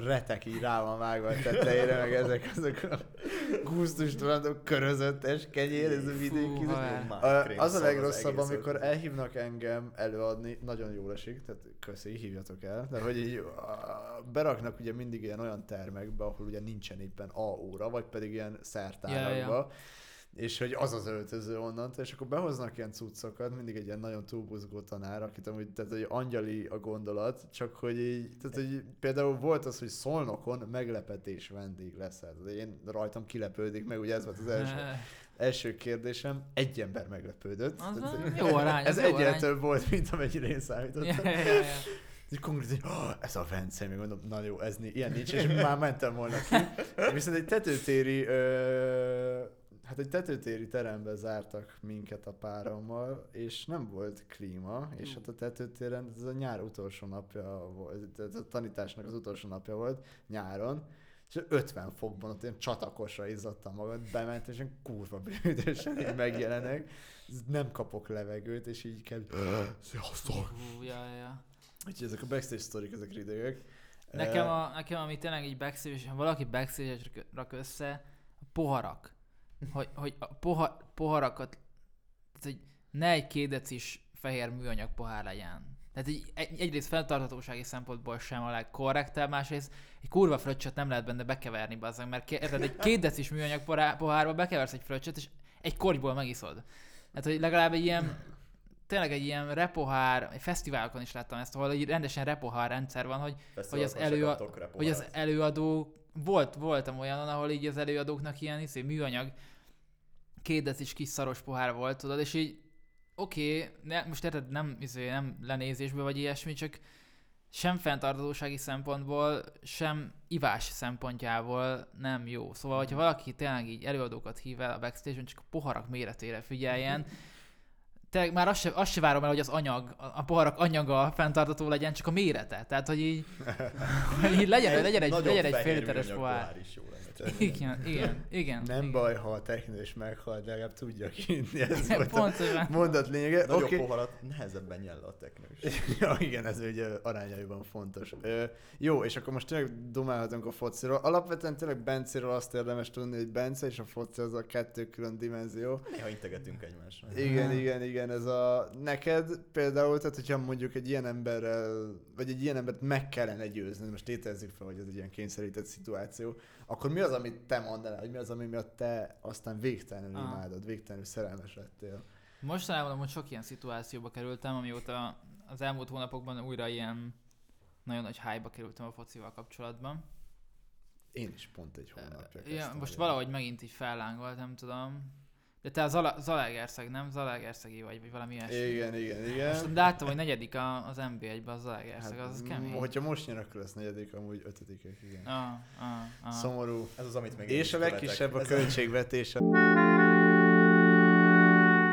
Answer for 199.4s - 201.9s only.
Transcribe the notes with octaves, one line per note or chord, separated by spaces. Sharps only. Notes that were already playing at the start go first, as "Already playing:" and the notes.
Already playing: F3 A3 D4 G4
F#4
F4
F#4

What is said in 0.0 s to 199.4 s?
retek így rá van vágva a tetejére, meg ezek azok a gusztustalanok körözöttes kenyér, ez a vidéki. Az a legrosszabb, egész amikor elhívnak engem előadni, nagyon jól esik, tehát köszi, hívjatok el, de hogy így beraknak ugye mindig ilyen olyan termekbe, ahol ugye nincsen éppen A óra, vagy pedig ilyen szertárakba, Ja, ja. És hogy az az öltöző onnantól, és akkor behoznak ilyen cuccokat, mindig egy ilyen nagyon túlbuzgó tanár, akit amúgy, tehát hogy angyali a gondolat, csak hogy így, tehát hogy például volt az, hogy szolnokon meglepetés vendég leszel. De én rajtam kilepődik meg, ugye ez volt az első, első kérdésem, egy ember meglepődött. Az Tehát, jó arány, ez jó egyre arány. több volt, mint amennyire én számítottam. Ja, ja, ja. És konkrétan, oh, ez a Vence, még mondom, na jó, ez ilyen nincs, és már mentem volna ki. Viszont egy tetőtéri, ö, hát egy tetőtéri terembe zártak minket a párommal, és nem volt klíma, és hát a tetőtéren ez a nyár utolsó napja volt, ez a tanításnak az utolsó napja volt, nyáron, és 50 fokban ott ilyen csatakosra izzadtam magad, bement, és ilyen kurva bűnösen így megjelenek, nem kapok levegőt, és így kell, sziasztok! Ja, ja. Úgyhogy ezek a backstage sztorik, ezek ridegek. Nekem, Eh, a, nekem ami tényleg így backstage, ha valaki backstage rak össze, a poharak. Hogy, hogy a poha, poharakat, tehát, hogy ne egy két decis fehér műanyag pohár legyen. Tehát egy, egy, egyrészt fenntarthatósági szempontból sem a legkorrektebb, másrészt egy kurva fröccsöt nem lehet benne bekeverni, bazzag, mert érted, egy két decis műanyag pohárba bekeversz egy fröccsöt, és egy kortyból megiszod. Tehát, hogy legalább egy ilyen, tényleg egy ilyen repohár, egy fesztiválokon is láttam ezt, ahol egy rendesen repohár rendszer van, hogy hogy az, elő, hogy az előadó, volt, voltam olyan, ahol így az előadóknak ilyen iszé, műanyag két decis kis szaros pohár volt, tudod, és így oké, okay, most érted, nem, izé, nem lenézésből vagy ilyesmi, csak sem fenntartatósági szempontból, sem ivás szempontjából nem jó. Szóval, hogyha valaki tényleg így előadókat hív el a backstage-on, csak a poharak méretére figyeljen, tényleg már azt se, azt se várom el, hogy az anyag, a poharak anyaga fenntartató legyen, csak a mérete. Tehát, hogy így, hogy így legyen, legyen egy, legyen egy fél literes pohár. is jó lenne. Igen, igen, igen. Nem igen. baj, ha a technős meghal, de legalább tudja kinni. Ez volt a Pontosan. mondat lényege. Nagyobb okay. poharat nehezebben nyel le a teknős. ja, igen, ez ugye arányaiban fontos. Ö, jó, és akkor most tényleg dumálhatunk a fociról. Alapvetően tényleg Bencéről azt érdemes tudni, hogy Bence és a foci az a kettő külön dimenzió. Néha integetünk egymásra. Igen, igen, igen, ez a... Neked például, tehát hogyha mondjuk egy ilyen emberrel, vagy egy ilyen embert meg kellene győzni, most tételezzük fel, hogy ez egy ilyen kényszerített szituáció, akkor mi az, amit te mondanál, hogy mi az, ami miatt te aztán végtelenül Ah. imádod, végtelenül szerelmes lettél? Mostanában amúgy sok ilyen szituációba kerültem, amióta az elmúlt hónapokban újra ilyen nagyon nagy hype kerültem a focival kapcsolatban. Én is pont egy hónapja Ja, most el. valahogy megint így fellángolt, nem tudom. De te a Zala- Zalaegerszeg, nem? Zalaegerszegi vagy, vagy valami ilyesmi. Igen, igen, igen. Most láttam, hogy negyedik a, az NB1-ben a Zalaegerszeg, az, az kemény. Hogyha most nyer, akkor lesz negyedik, amúgy ötödikek, igen. Ah, ah, ah. Szomorú. Ez az, amit én És a legkisebb a költségvetése